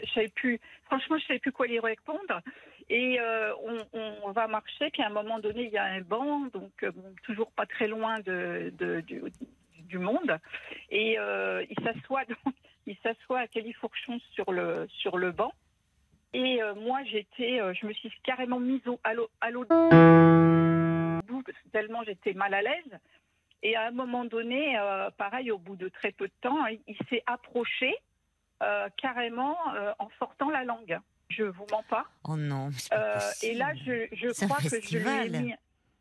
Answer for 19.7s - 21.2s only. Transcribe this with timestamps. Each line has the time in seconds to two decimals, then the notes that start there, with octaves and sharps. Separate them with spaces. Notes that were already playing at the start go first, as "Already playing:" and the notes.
Already playing: E4
19.91 E3